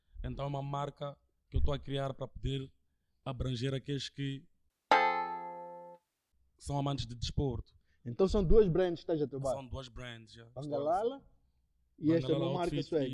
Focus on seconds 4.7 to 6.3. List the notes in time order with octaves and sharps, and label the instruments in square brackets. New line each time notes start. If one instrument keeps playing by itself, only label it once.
[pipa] F3 C4 G#4 A4